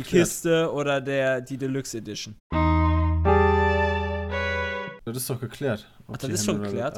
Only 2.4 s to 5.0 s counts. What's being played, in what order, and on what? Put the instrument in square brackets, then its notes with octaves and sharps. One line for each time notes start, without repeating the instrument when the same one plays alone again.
[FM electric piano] E2 [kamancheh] D#4 C6
[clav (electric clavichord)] G3 G4 G#4 [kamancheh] D5 A5
[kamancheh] B4 C#5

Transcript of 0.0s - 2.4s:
Kiste oder der, die Deluxe Edition?